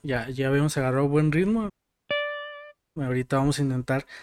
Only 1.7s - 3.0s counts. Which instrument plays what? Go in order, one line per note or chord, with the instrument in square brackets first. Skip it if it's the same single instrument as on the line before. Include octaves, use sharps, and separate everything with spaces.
[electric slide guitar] D5